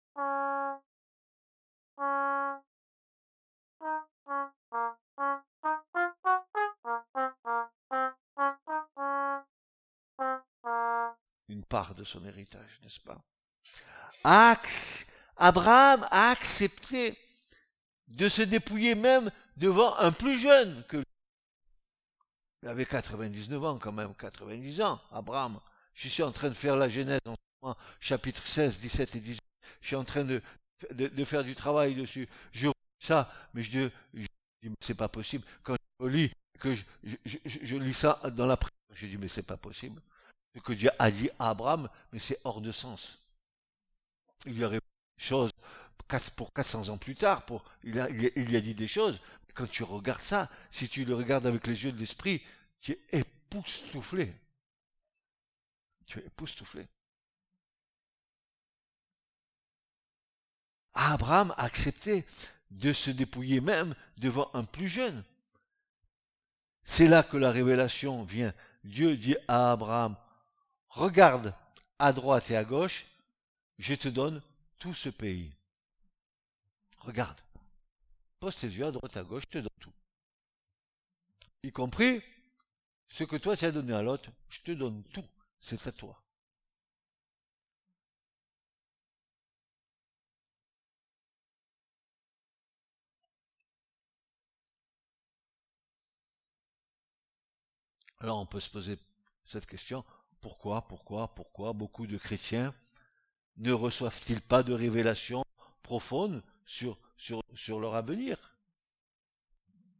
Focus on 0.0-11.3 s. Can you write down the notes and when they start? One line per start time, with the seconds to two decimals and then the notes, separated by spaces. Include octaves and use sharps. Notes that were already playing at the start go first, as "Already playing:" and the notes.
0.18 C#4
2.00 C#4
3.82 D#4
4.28 C#4
4.73 A#3
5.19 C#4
5.64 D#4
5.95 F4
6.25 F#4
6.55 G#4
6.86 A#3
7.16 C4
7.46 A#3
7.92 C4
8.38 C#4
8.68 D#4
8.98 C#4
10.20 C4
10.66 A#3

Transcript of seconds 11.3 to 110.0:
une part de son héritage, n'est-ce pas? Abraham a accepté de se dépouiller même devant un plus jeune que lui. Il avait 99 ans quand même, 90 ans, Abraham. Je suis en train de faire la Genèse en chapitre 16, 17 et 18. Je suis en train de faire du travail dessus. Je ça, mais je, dis, c'est pas possible. Quand je lis, que je, je, lis ça dans la prière, je dis, mais c'est pas possible. Que Dieu a dit à Abraham, mais c'est hors de sens. Il y aurait des choses pour 400 ans plus tard, il, a, y a dit des choses. Quand tu regardes ça, si tu le regardes avec les yeux de l'esprit, tu es époustouflé. Tu es époustouflé. Abraham a accepté de se dépouiller même devant un plus jeune. C'est là que la révélation vient. Dieu dit à Abraham, regarde à droite et à gauche, je te donne tout ce pays. Regarde. Pose tes yeux à droite et à gauche, je te donne tout. Y compris ce que toi tu as donné à l'autre, je te donne tout. C'est à toi. Alors on peut se poser cette question, pourquoi, pourquoi, pourquoi beaucoup de chrétiens ne reçoivent-ils pas de révélations profondes sur, leur avenir?